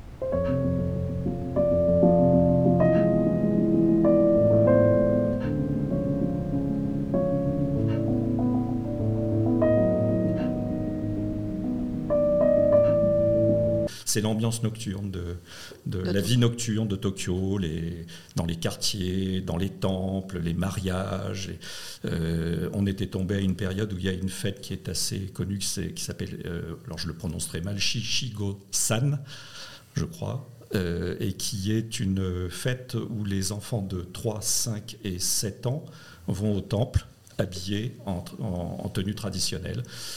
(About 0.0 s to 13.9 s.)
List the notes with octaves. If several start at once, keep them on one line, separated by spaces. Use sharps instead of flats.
C5
F2 C#5
C3
F2
F2
F2
F2
F3
C3
F3 D5
F2
F2
F3
C3
F2
C3
F3
E3 D#5
G#3
B3
E3
G#3
E3
E3
G#3
B3 D5
E3
A2
A2
B3 C5
A2
G#3
B3
G#3
D2
C#3
G#3
F3 C#5
C#3
F3
C#3
C#3
G#3
D2
C#3
F3 C#5
C#3
D2
C#3
A2
D4
B3
B3
B3
B3
B3
D4
A2
D4
A2
B3
A2 D#5
F#3
A2
F#3
D#3
B3
G#2
D#3
G#2
G#2
G#2
G#2
F#3
B3
B3
D#3
B3 D5
F#3
B3 D#5
G#2
A2 D5
E3
G3
A2
A2
E3
A2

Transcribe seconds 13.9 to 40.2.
c'est l'ambiance nocturne de, de la vie nocturne de Tokyo, les, dans les quartiers, dans les temples, les mariages. Euh, on était tombé à une période où il y a une fête qui est assez connue, qui s'appelle, euh, alors je le prononce très mal, Shishigo-san, je crois. et qui est une fête où les enfants de 3, 5 et 7 ans vont au temple habillés en, tenue traditionnelle.